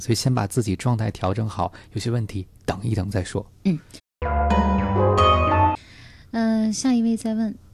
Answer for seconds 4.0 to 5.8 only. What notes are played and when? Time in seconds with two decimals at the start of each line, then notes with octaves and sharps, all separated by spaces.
4.22 D2 B4 F5
4.50 G3 G#3 B4 A#5
4.78 G2
4.96 F#4 G#4 C5
5.18 E2 D#5 C#6
5.47 F#2 D#4 A5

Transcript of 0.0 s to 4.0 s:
所以先把自己状态调整好，有些问题等一等再说。